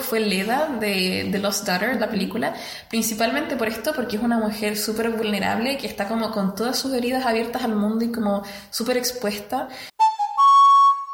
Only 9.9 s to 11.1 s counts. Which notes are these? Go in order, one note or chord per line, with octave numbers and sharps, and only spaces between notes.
A5
G#5
C#6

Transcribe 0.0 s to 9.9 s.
fue Leda de, The Lost Daughter, la película. Principalmente por esto, porque es una mujer súper vulnerable, que está como con todas sus heridas abiertas al mundo y como súper expuesta.